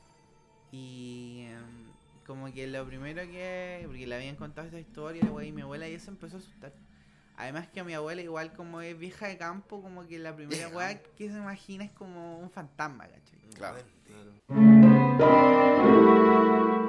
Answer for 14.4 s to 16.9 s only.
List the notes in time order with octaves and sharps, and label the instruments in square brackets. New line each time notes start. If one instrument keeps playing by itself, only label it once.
[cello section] C#3 A3
[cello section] B3 [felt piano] C5
[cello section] C4 D4 [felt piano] A#4 D#5 B5
[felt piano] G3 A3 A#4 [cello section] E4 F#4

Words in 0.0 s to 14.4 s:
y em, como que lo primero que, porque le habían contado esta historia, la wea, y mi abuela ya se empezó a asustar. Además que a mi abuela igual como es vieja de campo, como que la primera weá que se imagina es como un fantasma, ¿cachai? Claro. Claro.